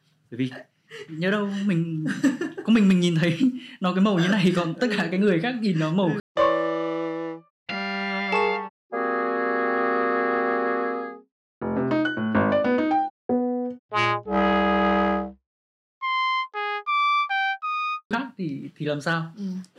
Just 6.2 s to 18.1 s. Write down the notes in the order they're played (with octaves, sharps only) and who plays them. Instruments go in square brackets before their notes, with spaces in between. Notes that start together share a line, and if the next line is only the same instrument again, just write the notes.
[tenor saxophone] E3 [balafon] C#5 C6 C#6 [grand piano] D5
[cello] G3 [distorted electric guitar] F5
[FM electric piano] G#4 A#4 C#6 [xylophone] A5 E7
[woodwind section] G3 A#3 C4 F#4 G#4
[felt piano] F1
C3
D#4
F#6
A2
G#1
D5
B3
D#4
G5
[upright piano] B3
[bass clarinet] A#2 [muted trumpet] G#3
[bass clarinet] C2 [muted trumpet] G#4
[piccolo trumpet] C6
G#4
D6
G5
D#6